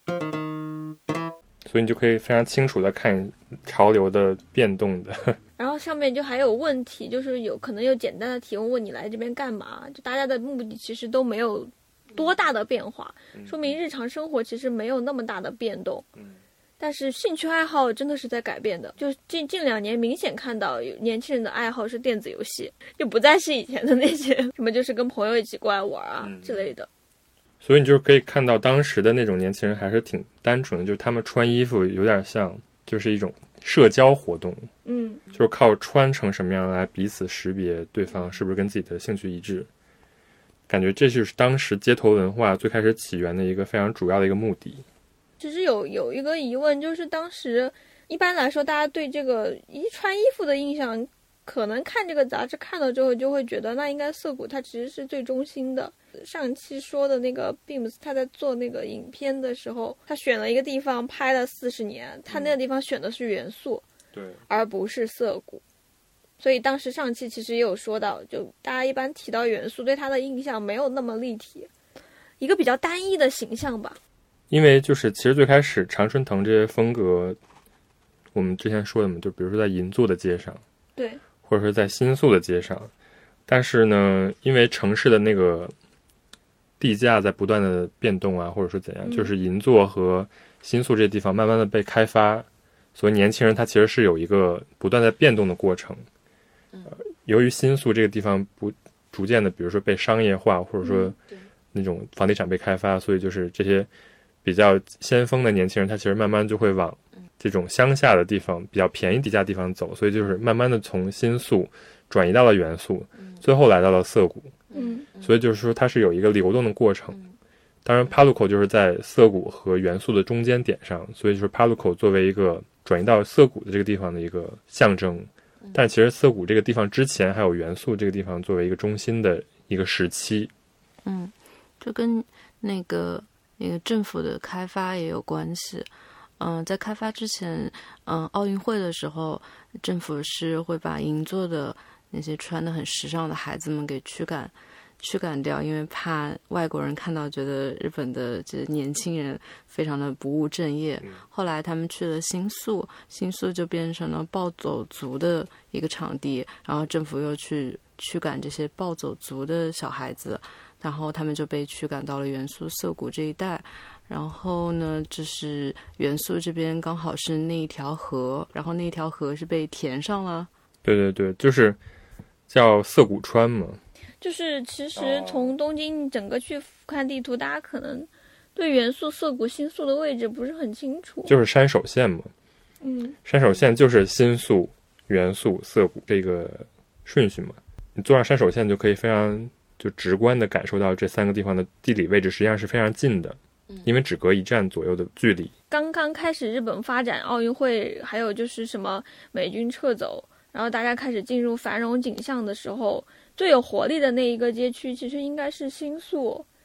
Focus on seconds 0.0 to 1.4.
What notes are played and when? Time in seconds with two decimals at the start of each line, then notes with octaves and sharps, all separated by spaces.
0.08 F3
0.21 D#3
0.33 D#3
1.09 D#3
1.15 E3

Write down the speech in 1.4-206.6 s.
所以你就可以非常清楚的看潮流的变动的。然后上面就还有问题，就是有可能有简单的提问，问你来这边干嘛？就大家的目的其实都没有多大的变化，说明日常生活其实没有那么大的变动。嗯但是兴趣爱好真的是在改变的，就近近两年明显看到有年轻人的爱好是电子游戏，就不再是以前的那些 什么就是跟朋友一起过来玩啊嗯之类的。所以你就可以看到当时的那种年轻人还是挺单纯的，就是他们穿衣服有点像就是一种社交活动，嗯，就是靠穿成什么样来彼此识别对方是不是跟自己的兴趣一致。感觉这就是当时街头文化最开始起源的一个非常主要的一个目的。其实有有一个疑问，就是当时一般来说，大家对这个一穿衣服的印象，可能看这个杂志看了之后，就会觉得那应该涩谷它其实是最中心的。上期说的那个 Beams，他在做那个影片的时候，他选了一个地方拍了四十年，他那个地方选的是元素，对，而不是涩谷。所以当时上期其实也有说到，就大家一般提到元素，对他的印象没有那么立体，一个比较单一的形象吧。因为就是其实最开始常春藤这些风格，我们之前说的嘛，就比如说在银座的街上，对，或者说在新宿的街上，但是呢，因为城市的那个地价在不断的变动啊，或者说怎样，嗯。就是银座和新宿这些地方慢慢的被开发，所以年轻人他其实是有一个不断在变动的过程。呃由于新宿这个地方不逐渐的，比如说被商业化，或者说那种房地产被开发，所以就是这些比较先锋的年轻人，他其实慢慢就会往这种乡下的地方、比较便宜低价地方走，所以就是慢慢的从新宿转移到了元素，最后来到了涩谷。嗯所以就是说它是有一个流动的过程嗯。当然，帕路口就是在涩谷和元素的中间点上，所以就是帕路口作为一个转移到涩谷的这个地方的一个象征。但其实涩谷这个地方之前还有元素这个地方作为一个中心的一个时期。嗯，就跟那个那个政府的开发也有关系。嗯、在开发之前，嗯、奥运会的时候，政府是会把银座的那些穿的很时尚的孩子们给驱赶。驱赶掉，因为怕外国人看到觉得日本的这年轻人非常的不务正业。后来他们去了新宿，新宿就变成了暴走族的一个场地，然后政府又去驱赶这些暴走族的小孩子，然后他们就被驱赶到了元素涩谷这一带。然后呢，就是元素这边刚好是那一条河，然后那条河是被填上了。对对对，就是叫涩谷川嘛。就是其实哦从东京整个去看地图，大家可能对元素、涩谷、新宿的位置不是很清楚。就是山手线嘛，嗯山手线就是新宿、元素、涩谷这个顺序嘛。你坐上山手线就可以非常就直观的感受到这三个地方的地理位置实际上是非常近的，因为只隔一站左右的距离。刚刚开始日本发展奥运会，还有就是什么美军撤走，然后大家开始进入繁荣景象的时候，最有活力的那一个街区，其实应该是新宿